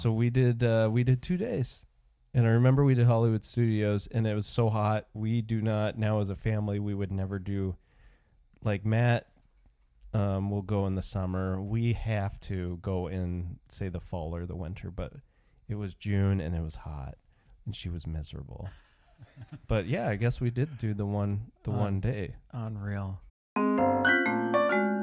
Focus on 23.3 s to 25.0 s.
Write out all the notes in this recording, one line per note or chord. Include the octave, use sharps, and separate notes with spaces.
G#3 C4
G1 C5 F5
C#4 F4 F#6 G6 B6
A#2 A3
D5 C#6
G#3 F#4 D5 F6